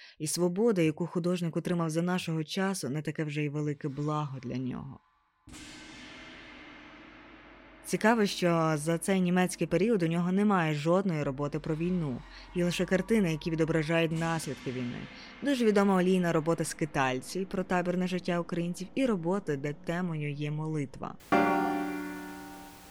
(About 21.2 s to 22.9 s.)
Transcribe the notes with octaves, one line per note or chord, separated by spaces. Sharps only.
F#3 D4 G4 F5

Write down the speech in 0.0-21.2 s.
і свобода, яку художник отримав за нашого часу, не таке вже й велике благо для нього. Цікаво, що за цей німецький період у нього немає жодної роботи про війну, і лише картини, які відображають наслідки війни. Дуже відома олійна робота скитальці про табірне життя українців і роботи, де темою є молитва.